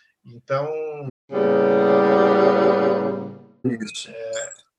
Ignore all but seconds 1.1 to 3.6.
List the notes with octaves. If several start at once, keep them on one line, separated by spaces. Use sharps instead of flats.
A2 C#3 G3 A#3 B3